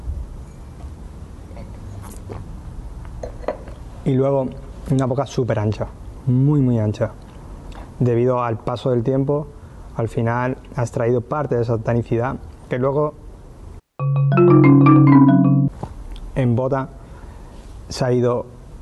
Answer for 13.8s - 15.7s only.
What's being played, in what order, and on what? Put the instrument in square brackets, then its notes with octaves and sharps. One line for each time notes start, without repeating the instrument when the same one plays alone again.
[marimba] C#3
C#3
F#3
F4
C#3 D#4
C#3 C#4
C#3
D#4
C#3
C#4
C4
F#3
C#3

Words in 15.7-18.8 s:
en bota se ha ido